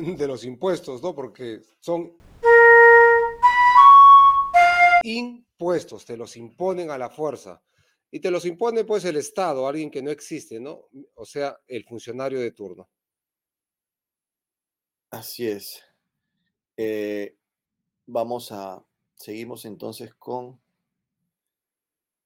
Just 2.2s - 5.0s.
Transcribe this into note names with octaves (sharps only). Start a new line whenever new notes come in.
A#4
B5
C#6
F5